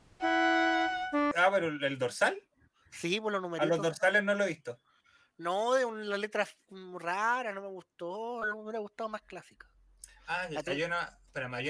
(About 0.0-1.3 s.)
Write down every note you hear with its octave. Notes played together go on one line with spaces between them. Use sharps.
E4 F#5
D4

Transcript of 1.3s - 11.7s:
Ah, pero el dorsal. Sí, por los A los numeritos. dorsales no lo he visto. No, de un- la letra mm, rara, no me gustó, no me hubiera gustado más clásica. Ah, ¿A ti? hay una, espérame, hay